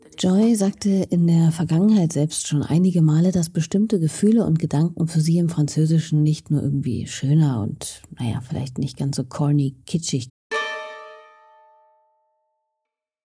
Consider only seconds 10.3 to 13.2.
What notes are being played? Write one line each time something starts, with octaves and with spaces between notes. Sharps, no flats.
A4 D5 D#5 D6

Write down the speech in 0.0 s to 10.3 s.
Joy sagte in der Vergangenheit selbst schon einige Male, dass bestimmte Gefühle und Gedanken für sie im Französischen nicht nur irgendwie schöner und, naja, vielleicht nicht ganz so corny, kitschig